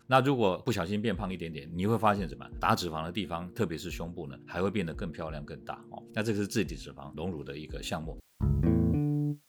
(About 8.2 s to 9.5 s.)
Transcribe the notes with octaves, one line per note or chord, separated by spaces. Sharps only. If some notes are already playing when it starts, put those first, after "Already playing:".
G1 C#2
E2 A2
D3